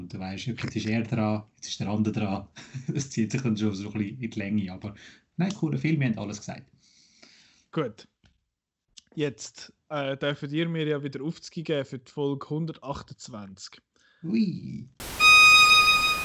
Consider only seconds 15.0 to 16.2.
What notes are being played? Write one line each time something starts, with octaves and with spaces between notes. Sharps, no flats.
D#6